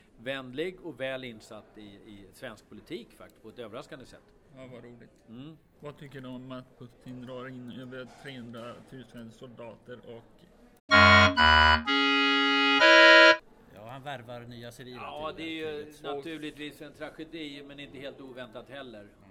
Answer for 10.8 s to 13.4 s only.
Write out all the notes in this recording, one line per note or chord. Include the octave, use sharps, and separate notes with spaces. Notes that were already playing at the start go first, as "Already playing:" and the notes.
F#2 G#3 F#5 C#6 F6 A#6
D#2 B5 F#6
C#4 G#4
E4 B4 C#5 D#5 F6 A#6